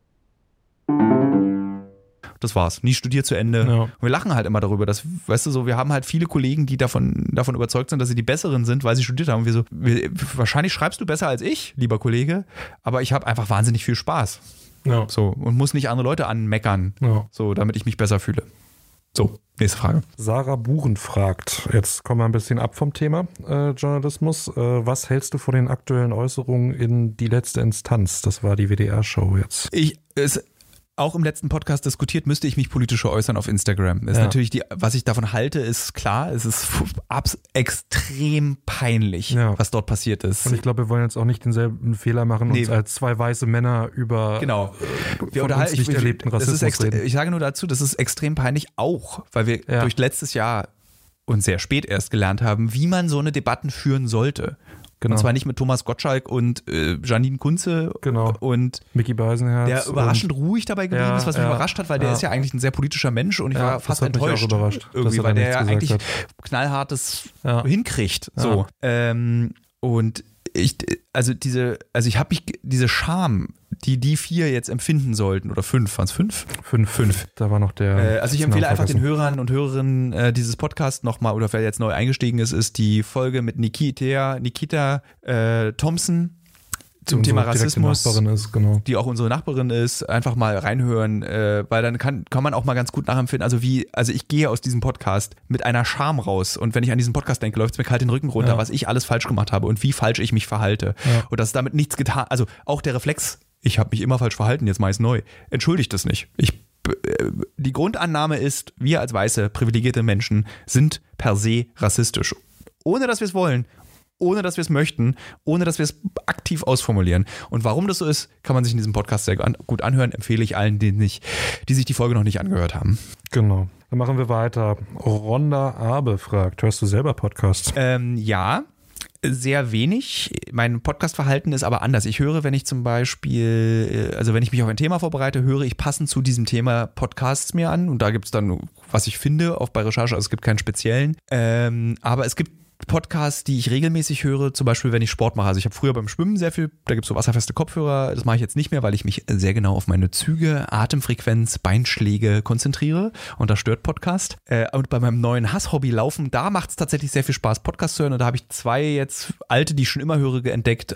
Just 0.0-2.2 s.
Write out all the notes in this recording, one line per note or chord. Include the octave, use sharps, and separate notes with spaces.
D3
A2
C3
C#3
G2